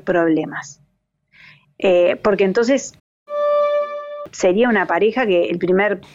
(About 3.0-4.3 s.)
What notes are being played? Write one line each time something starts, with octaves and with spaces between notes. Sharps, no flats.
D5